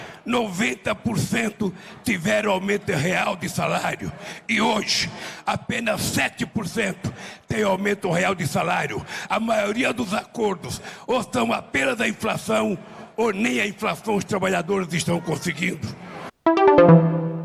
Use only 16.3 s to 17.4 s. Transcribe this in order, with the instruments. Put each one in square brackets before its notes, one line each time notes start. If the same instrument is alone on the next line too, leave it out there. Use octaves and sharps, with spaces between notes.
[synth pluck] E4
G4
D4
F3
E3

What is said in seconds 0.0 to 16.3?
90% tiveram aumento real de salário. E hoje, apenas 7% tem aumento real de salário. A maioria dos acordos ou são apenas a inflação, ou nem a inflação os trabalhadores estão conseguindo.